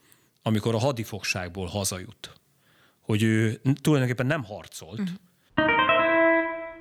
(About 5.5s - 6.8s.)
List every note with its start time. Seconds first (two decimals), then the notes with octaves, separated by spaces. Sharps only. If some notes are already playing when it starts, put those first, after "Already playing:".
5.58 D#4
5.69 A#4
5.79 C5
5.89 E5
5.99 E4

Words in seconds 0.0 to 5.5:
amikor a hadifogságból hazajut, hogy ő tulajdonképpen nem harcolt, uh-huh.